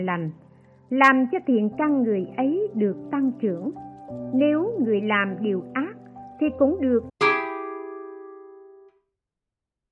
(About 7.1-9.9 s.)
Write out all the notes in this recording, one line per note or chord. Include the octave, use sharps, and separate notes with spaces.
E4 G4 G#4